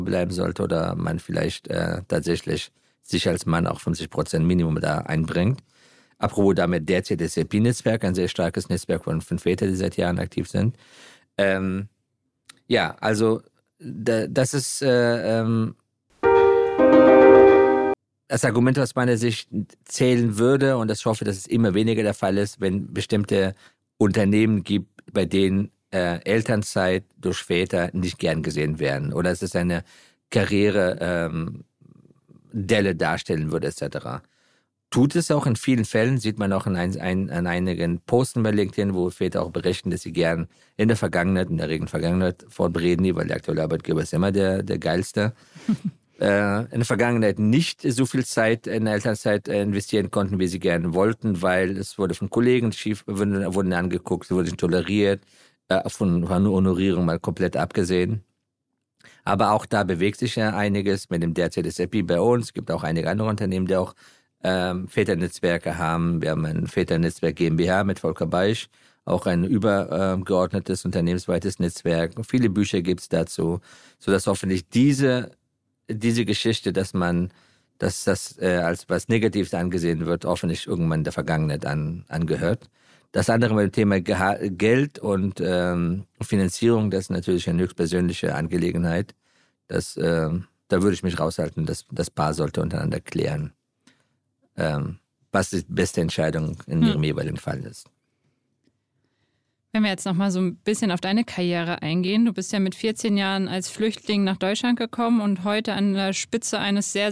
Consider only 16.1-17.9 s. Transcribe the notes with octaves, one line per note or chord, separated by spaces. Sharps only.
G4 A#4
C4 D#4
C4 D#4
D#4 G4
G4 A#4
D#4 G4